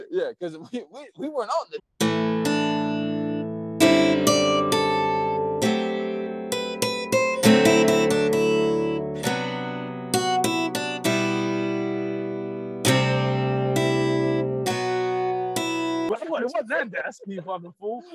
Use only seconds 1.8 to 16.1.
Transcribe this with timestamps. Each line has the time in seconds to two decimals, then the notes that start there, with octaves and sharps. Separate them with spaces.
2.00 A2 E3 A3
2.45 D4
3.80 F#2 D3 G3 C4 E4
4.27 D5
4.72 A4
5.62 G2 F#3 A3 C4 G4
6.52 B4
6.82 B4
7.12 C5
7.43 D2 D3 F#3 A3 C4
7.65 E4
7.88 E4
8.10 D4
8.33 E4
9.23 C3 F#3 B3 D4
10.14 F#4
10.44 E4
10.75 D4
11.04 B2 G3 B3 E4
12.85 D2 C3 G3 C4
13.76 E4
14.66 B2 F#3 B3 F#4
15.56 E4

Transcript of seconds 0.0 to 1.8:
yeah, because we, we we weren't on the.